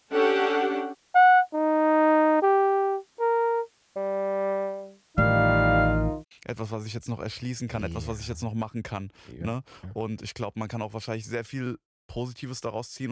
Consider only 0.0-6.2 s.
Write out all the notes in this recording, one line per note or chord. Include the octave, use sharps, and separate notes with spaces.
C#4 D4 G4 A4 F#5
F#5
D#4
G4
A#4
G3
A1 D#3 G3 D#4 F4 F5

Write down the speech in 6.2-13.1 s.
etwas, was ich jetzt noch erschließen kann, ja. etwas, was ich jetzt noch machen kann. Ja. Ne? Und ich glaube, man kann auch wahrscheinlich sehr viel Positives daraus ziehen?